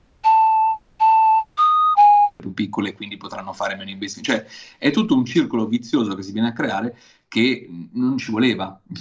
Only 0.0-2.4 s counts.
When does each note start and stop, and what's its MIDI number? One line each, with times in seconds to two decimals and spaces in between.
0.24 0.72 81
1.00 1.39 81
1.58 1.95 87
1.96 2.25 80